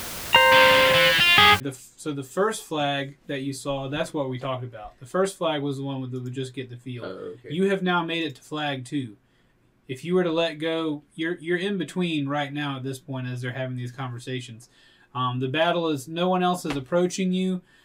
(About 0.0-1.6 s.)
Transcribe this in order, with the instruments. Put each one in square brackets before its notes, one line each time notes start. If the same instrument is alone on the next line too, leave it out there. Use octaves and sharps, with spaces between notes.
[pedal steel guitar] C5 A#5
[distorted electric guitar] C#3 G3
E3
F4
[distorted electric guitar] G2 G4 [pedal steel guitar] G#4